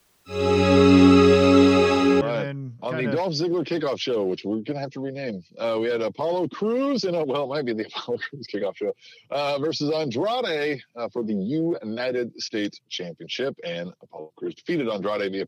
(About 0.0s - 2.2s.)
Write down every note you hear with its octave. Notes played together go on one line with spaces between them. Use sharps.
F#2 C#4 G#4 D#6 E6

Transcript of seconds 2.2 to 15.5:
All right. And on the kinda- Dolph Ziggler kickoff show, which we're gonna have to rename. Uh, we had Apollo Crews and well, it might be the Apollo Crews kickoff show uh, versus Andrade uh, for the United States Championship, and Apollo Crews defeated Andrade via